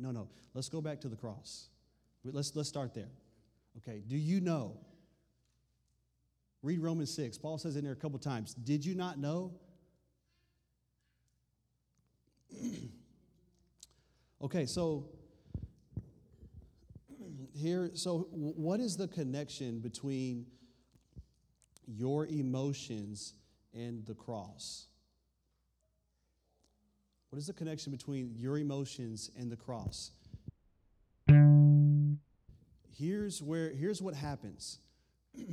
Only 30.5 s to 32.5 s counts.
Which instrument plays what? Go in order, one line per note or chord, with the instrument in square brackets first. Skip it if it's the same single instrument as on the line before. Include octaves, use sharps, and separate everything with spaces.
[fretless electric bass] D3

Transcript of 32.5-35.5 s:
Here's where here's what happens.